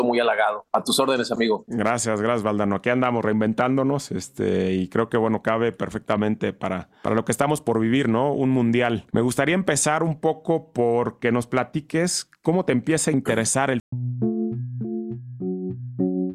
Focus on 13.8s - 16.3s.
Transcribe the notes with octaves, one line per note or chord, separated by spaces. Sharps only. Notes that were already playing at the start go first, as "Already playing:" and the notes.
B2
A3 F4
B2
A3 F4
B2
F#3 C#4 F#4
B2
F#3 C#4 F#4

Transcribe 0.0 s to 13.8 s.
muy halagado. A tus órdenes, amigo. Gracias, gracias, Valdano. Aquí andamos reinventándonos este, y creo que, bueno, cabe perfectamente para, para lo que estamos por vivir, ¿no? Un mundial. Me gustaría empezar un poco por que nos platiques cómo te empieza a interesar el